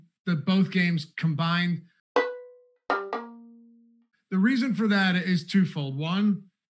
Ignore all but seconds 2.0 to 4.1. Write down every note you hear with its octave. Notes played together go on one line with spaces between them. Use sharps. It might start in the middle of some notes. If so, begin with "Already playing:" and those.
B4
G3
A#3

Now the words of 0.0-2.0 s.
the both games combined?